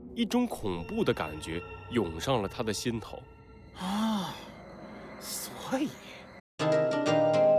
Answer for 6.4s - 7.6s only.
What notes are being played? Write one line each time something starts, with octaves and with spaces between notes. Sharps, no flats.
C3 D#3 E4 G#4 A5
A#4 E5
D4 A#4
A#2 D#3 G4 A#4 B4 F5
G#3 C4